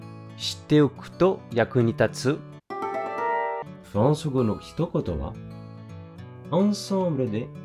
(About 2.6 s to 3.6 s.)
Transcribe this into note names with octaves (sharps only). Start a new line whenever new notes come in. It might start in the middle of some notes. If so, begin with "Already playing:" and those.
G4
A4
E5
D5
A#4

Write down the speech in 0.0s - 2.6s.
知っておくと役に立つ